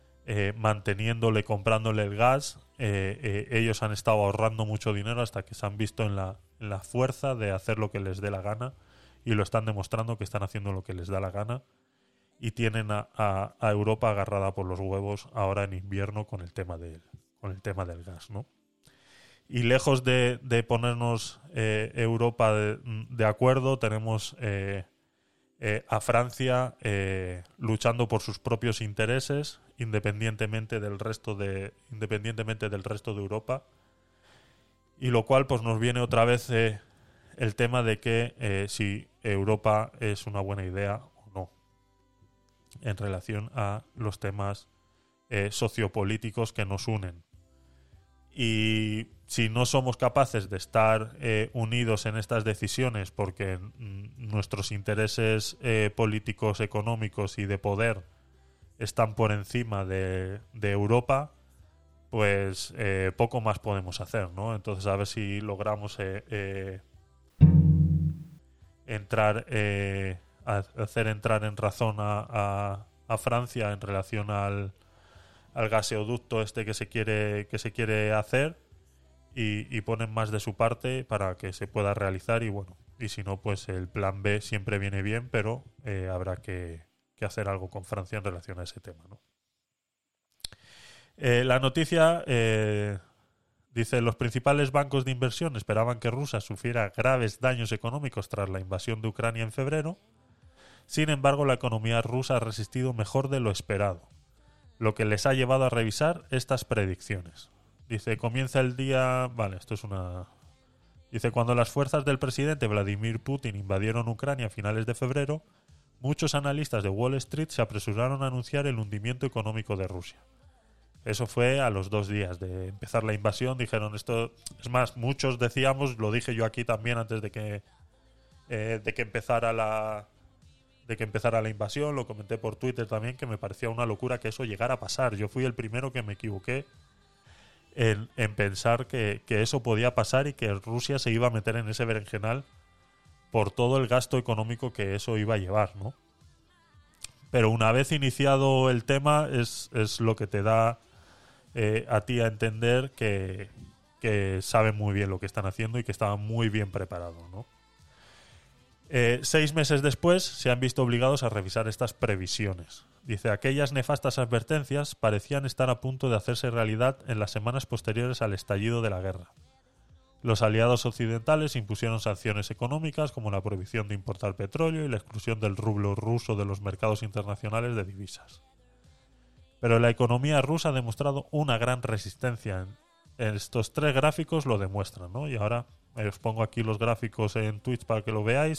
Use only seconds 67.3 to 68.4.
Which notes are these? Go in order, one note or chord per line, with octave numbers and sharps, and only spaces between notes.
F2 D3 D#3 F3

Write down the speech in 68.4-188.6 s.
entrar, hacer entrar en razón a Francia en relación al, al gaseoducto este que se quiere que se quiere hacer y, ponen más de su parte para que se pueda realizar y bueno y si no pues el plan B siempre viene bien pero eh, habrá que, que hacer algo con Francia en relación a ese tema, ¿no? Eh, la noticia eh, dice los principales bancos de inversión esperaban que Rusia sufriera graves daños económicos tras la invasión de Ucrania en febrero. Sin embargo, la economía rusa ha resistido mejor de lo esperado, lo que les ha llevado a revisar estas predicciones. Dice, comienza el día... Vale, esto es una... Dice, cuando las fuerzas del presidente Vladimir Putin invadieron Ucrania a finales de febrero, muchos analistas de Wall Street se apresuraron a anunciar el hundimiento económico de Rusia. Eso fue a los dos días de empezar la invasión. Dijeron esto. Es más, muchos decíamos, lo dije yo aquí también antes de que eh, de que empezara la de que empezara la invasión. Lo comenté por Twitter también que me parecía una locura que eso llegara a pasar. Yo fui el primero que me equivoqué en, en pensar que, que eso podía pasar y que Rusia se iba a meter en ese berenjenal por todo el gasto económico que eso iba a llevar, ¿no? Pero una vez iniciado el tema es, es lo que te da eh, a ti a entender que, que saben muy bien lo que están haciendo y que estaban muy bien preparados, ¿no? Eh, seis meses después se han visto obligados a revisar estas previsiones. Dice, aquellas nefastas advertencias parecían estar a punto de hacerse realidad en las semanas posteriores al estallido de la guerra. Los aliados occidentales impusieron sanciones económicas como la prohibición de importar petróleo y la exclusión del rublo ruso de los mercados internacionales de divisas. Pero la economía rusa ha demostrado una gran resistencia. En estos tres gráficos lo demuestran, ¿no? Y ahora eh, os pongo aquí los gráficos en Twitch para que lo veáis.